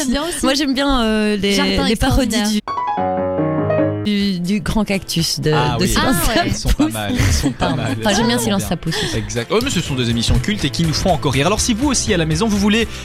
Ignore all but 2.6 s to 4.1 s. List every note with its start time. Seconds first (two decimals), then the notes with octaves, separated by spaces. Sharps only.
2.68 C#6
2.77 B5
2.87 G#5
2.97 F#2 F#5
3.17 F#2
3.38 D#3
3.58 G#2
3.70 D#5
3.78 G#2 C#5